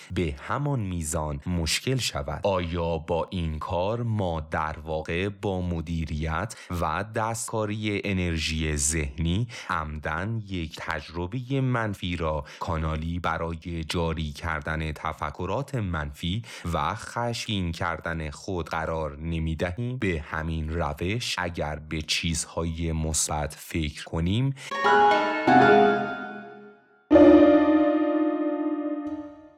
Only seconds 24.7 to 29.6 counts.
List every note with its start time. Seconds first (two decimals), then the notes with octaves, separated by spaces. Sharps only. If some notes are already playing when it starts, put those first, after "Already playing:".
24.71 C#5 A#5
24.84 G#4 B5 F6 F#6
25.11 D#4 A4
25.47 C3 F4 F#4 A4 F#5 G#5
25.60 G#3 F5 D#6 F#6
27.11 D4 D#4 F4 D5